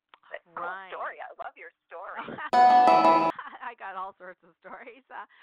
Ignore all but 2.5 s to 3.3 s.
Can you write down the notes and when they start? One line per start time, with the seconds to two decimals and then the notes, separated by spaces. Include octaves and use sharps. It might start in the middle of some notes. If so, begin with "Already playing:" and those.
2.53 B3 F#5
2.70 D4
2.87 E3 E5
3.05 E3